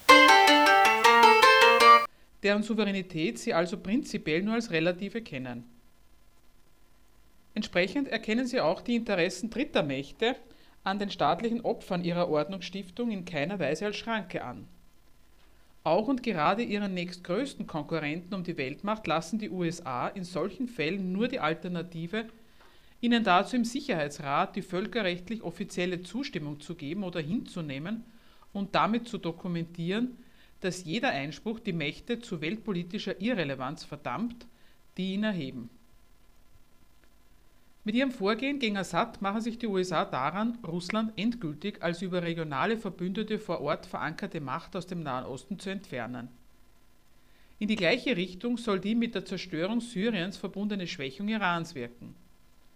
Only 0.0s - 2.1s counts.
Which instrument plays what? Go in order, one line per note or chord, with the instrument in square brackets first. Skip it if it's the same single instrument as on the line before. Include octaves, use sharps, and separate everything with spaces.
[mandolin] D4 C5
G4 A4
D4
G4
A3
A#3 A#4
A4
A4 C5
A#3
A#3 D5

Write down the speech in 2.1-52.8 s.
deren Souveränität sie also prinzipiell nur als relative kennen. Entsprechend erkennen sie auch die Interessen dritter Mächte an den staatlichen Opfern ihrer Ordnungsstiftung in keiner Weise als Schranke an. Auch und gerade ihren nächstgrößten Konkurrenten um die Weltmacht lassen die USA in solchen Fällen nur die Alternative, ihnen dazu im Sicherheitsrat die völkerrechtlich offizielle Zustimmung zu geben oder hinzunehmen und damit zu dokumentieren, dass jeder Einspruch die Mächte zu weltpolitischer Irrelevanz verdammt, die ihn erheben. Mit ihrem Vorgehen gegen Assad machen sich die USA daran, Russland endgültig als über regionale Verbündete vor Ort verankerte Macht aus dem Nahen Osten zu entfernen. In die gleiche Richtung soll die mit der Zerstörung Syriens verbundene Schwächung Irans wirken.